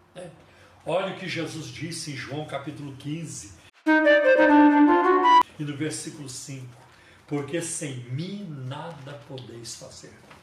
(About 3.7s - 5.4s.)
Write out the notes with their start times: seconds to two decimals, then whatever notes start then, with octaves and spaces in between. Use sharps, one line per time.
3.86 D#4
4.05 D5
4.24 C5
4.37 D#4
4.48 D4
4.71 D4
4.87 F4
5.04 F#4
5.23 B5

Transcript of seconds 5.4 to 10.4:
e no versículo 5: Porque sem mim nada podeis fazer.